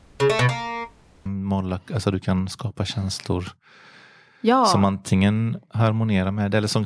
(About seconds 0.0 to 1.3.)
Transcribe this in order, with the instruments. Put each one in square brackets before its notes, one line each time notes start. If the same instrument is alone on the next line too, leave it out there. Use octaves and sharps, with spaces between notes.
[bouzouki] C#3
A3
B2
A#3